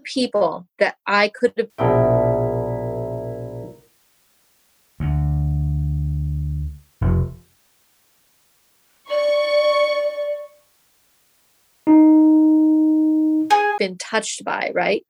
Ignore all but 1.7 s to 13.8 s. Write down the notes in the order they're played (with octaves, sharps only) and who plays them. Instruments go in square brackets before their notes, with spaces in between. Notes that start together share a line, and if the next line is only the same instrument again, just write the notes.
[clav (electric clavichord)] A#1 B2 G5 [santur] E4 A#4 E5
[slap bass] D2
F1
[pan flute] D5 [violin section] C#6
[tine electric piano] D#4
[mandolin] G#4